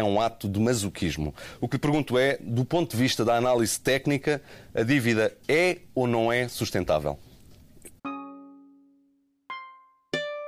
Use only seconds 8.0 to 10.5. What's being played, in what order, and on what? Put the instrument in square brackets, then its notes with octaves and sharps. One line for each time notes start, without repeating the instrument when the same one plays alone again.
[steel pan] C#4 D#6
C6
[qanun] D5